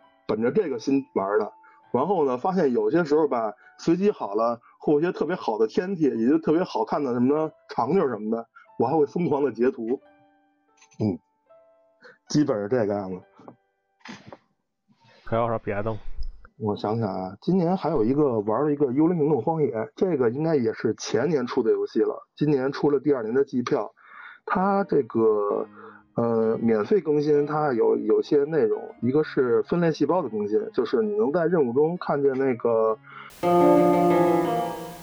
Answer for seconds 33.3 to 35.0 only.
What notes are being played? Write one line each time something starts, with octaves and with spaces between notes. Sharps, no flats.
F3
D3
F3
F3
E3
E3
A#3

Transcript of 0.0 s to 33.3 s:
本着这个心玩的，然后呢，发现有些时候吧，随机好了，或一些特别好的天气，也就特别好看的什么场景什么的，我还会疯狂的截图，嗯。基本是这个样子，还有啥别的吗？我想想啊，今年还有一个玩了一个《幽灵行动：荒野》，这个应该也是前年出的游戏了。今年出了第二年的季票，它这个呃免费更新，它有有些内容，一个是分裂细胞的更新，就是你能在任务中看见那个